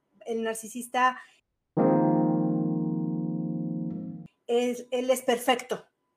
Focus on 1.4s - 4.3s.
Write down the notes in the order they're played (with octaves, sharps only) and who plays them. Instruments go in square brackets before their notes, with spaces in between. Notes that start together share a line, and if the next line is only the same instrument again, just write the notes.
[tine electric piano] D#3 F3 G#3 A#3 C4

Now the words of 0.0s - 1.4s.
el narcisista